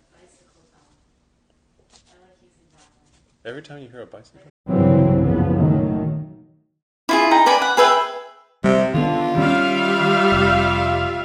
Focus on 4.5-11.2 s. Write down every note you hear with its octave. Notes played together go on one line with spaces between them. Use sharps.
C2 G2 C#3 E3 F#3 C4
F#1 F3 B3
A#2 D#3 F#3 A3
E4 F4 G#4
D#4 G5 A#5
B4 D5 G#5 B5
F#5
G#4 B4 E5 G5
C3 G3
D3 D#3 B3 F4
D#3 G3 C#4 E5 F5
F1